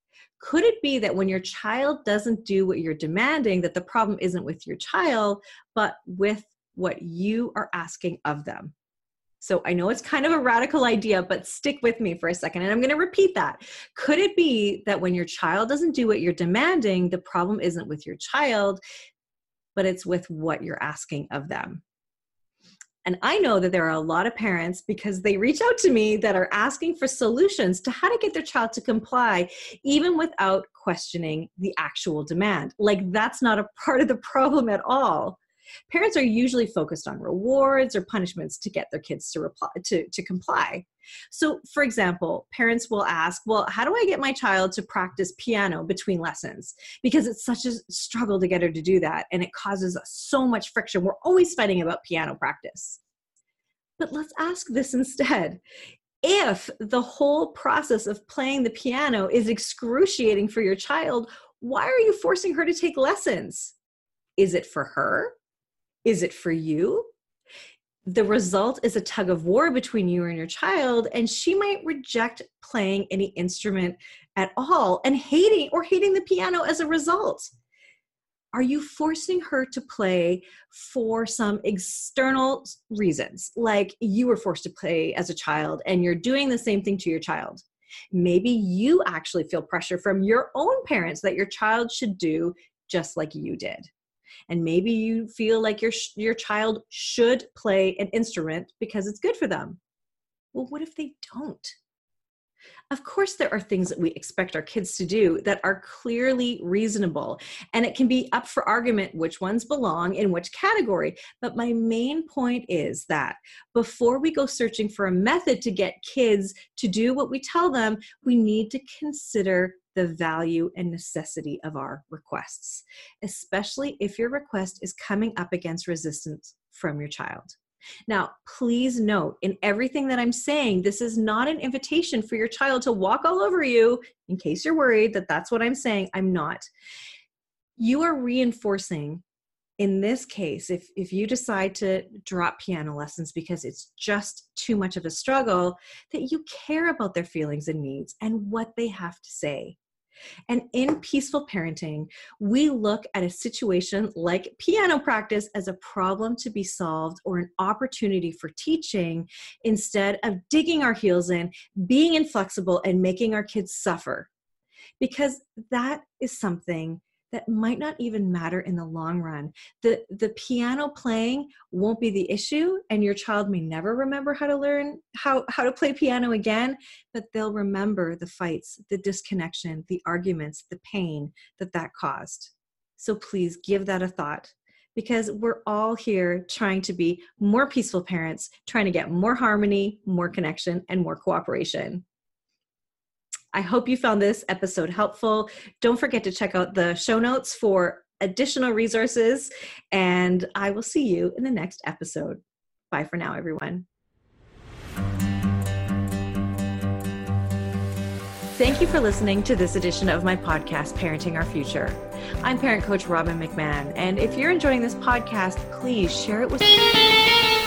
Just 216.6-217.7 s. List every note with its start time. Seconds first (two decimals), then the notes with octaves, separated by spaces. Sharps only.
216.61 G#4
216.77 A#4
216.94 A4
217.10 A4
217.26 A#4
217.43 A4